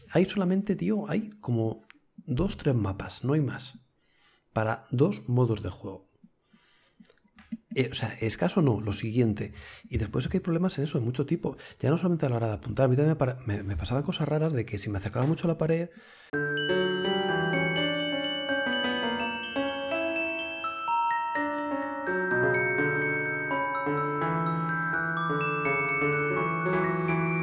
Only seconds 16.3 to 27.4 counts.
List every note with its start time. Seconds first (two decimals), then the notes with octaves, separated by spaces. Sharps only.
16.33 D3 G6
16.57 F#7
16.69 F#3
16.81 F#7
17.04 G3 F#7
17.29 E3 G6
17.53 C#4 C#7
17.76 D4 F#7
18.00 F#7
18.12 C#4
18.24 F#7
18.49 C#4 G6
18.66 B3
18.73 F#7
18.84 B3
18.97 F#7
19.03 A#3
19.20 A#3 E7
19.43 G7
19.56 C#4
19.68 G7
19.91 E4 E7
20.16 E7
20.39 G7
20.64 E6
20.88 A#5
21.11 A#6
21.35 D4 A#6
21.58 A#6
21.71 C#4
21.82 A#6
22.07 F#3 G6
22.31 B2 G6
22.43 C#3
22.54 C#7
22.78 D3 G6
23.02 C#7
23.26 G6
23.51 C#4 B5
23.75 E6
23.86 D3
23.97 E6
24.21 E3 E6
24.46 E6
24.69 G6
24.93 E3 F#6
25.17 D6
25.29 D3
25.41 E7
25.65 C#3 C#7
25.89 C#7
26.01 D3
26.13 F#6
26.30 F#3
26.36 E3 C#6
26.61 F#3 F#6
26.73 E3
26.84 A#6
27.08 E3 D7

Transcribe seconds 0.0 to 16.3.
Hay solamente, tío, hay como dos, tres mapas, no hay más. Para dos modos de juego. Eh, o sea, escaso no, lo siguiente. Y después es que hay problemas en eso, de mucho tipo. Ya no solamente a la hora de apuntar, a mí también me, pasaban cosas raras de que si me acercaba mucho a la pared,